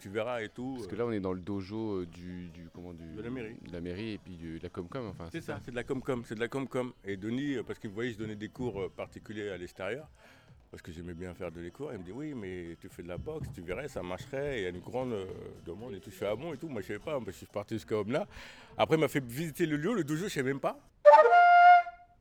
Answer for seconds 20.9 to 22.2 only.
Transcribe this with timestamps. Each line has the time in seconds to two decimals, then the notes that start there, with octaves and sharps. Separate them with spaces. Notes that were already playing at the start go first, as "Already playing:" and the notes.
21.05 D5
21.11 A5
21.17 D#5
21.23 A#4
21.29 F5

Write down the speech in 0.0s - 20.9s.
tu verras et tout. Parce que là, on est dans le dojo euh, du, du, comment, du, De la mairie. de la mairie et puis de la Comcom. Enfin, C'est ça, c'est de la com-com, c'est de la com-com. Et Denis, euh, parce qu'il me voyait, je donnais des cours euh, particuliers à l'extérieur, parce que j'aimais bien faire de les cours. Il me dit, oui, mais tu fais de la boxe, tu verrais, ça marcherait. Il y a une grande euh, demande et tout. Je suis à bon et tout. Moi, je savais pas, je suis parti jusqu'à Omna. Après, il m'a fait visiter le lieu, le dojo, je savais même pas.